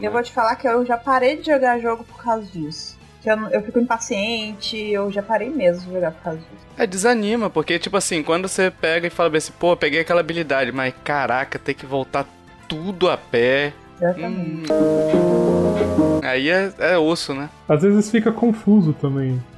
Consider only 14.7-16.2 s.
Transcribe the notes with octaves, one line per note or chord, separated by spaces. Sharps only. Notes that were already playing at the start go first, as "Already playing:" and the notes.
Already playing: G#3 D#4 A#4
D#3
D#4
F3
A#3
F2
G#3
F2
D#3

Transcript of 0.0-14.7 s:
Eu né? vou te falar que eu já parei de jogar jogo por causa disso. Que eu, eu fico impaciente, eu já parei mesmo de jogar por causa disso. É, desanima, porque, tipo assim, quando você pega e fala bem assim, pô, peguei aquela habilidade, mas caraca, tem que voltar tudo a pé. Exatamente.